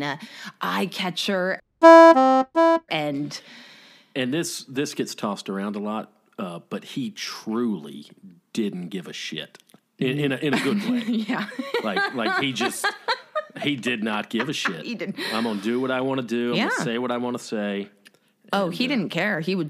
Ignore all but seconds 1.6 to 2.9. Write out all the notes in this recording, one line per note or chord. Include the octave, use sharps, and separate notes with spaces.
E4
C4
E4